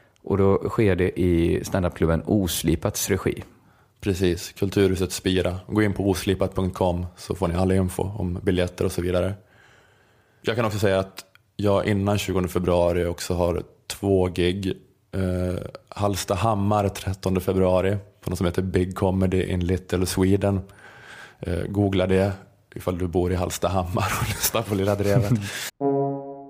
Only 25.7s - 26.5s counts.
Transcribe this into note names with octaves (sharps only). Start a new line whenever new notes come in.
C#3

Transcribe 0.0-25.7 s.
Och då sker det i standupklubben Oslipats regi. Precis, Kulturhuset Spira. Gå in på oslipat.com så får ni all info om biljetter och så vidare. Jag kan också säga att jag innan 20 februari också har två gig. Eh, Hallstahammar 13 februari på något som heter Big Comedy in Little Sweden. Eh, googla det ifall du bor i Hallstahammar och lyssnar på Lilla Drevet.